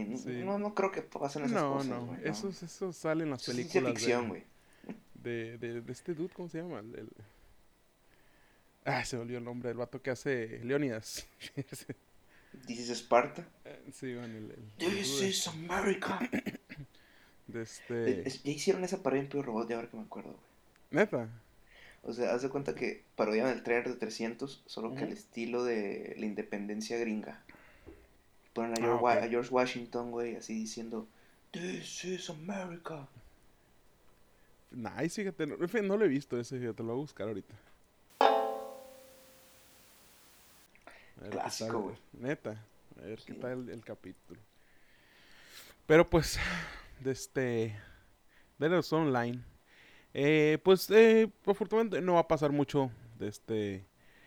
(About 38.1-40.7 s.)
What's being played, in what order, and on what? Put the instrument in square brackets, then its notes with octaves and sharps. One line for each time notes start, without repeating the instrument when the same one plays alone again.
[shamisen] A3 C4 C#4